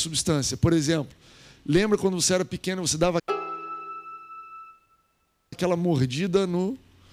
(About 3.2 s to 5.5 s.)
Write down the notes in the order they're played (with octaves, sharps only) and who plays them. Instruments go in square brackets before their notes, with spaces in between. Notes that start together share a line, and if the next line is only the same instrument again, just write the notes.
[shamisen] E3 G4 G#4 [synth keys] E6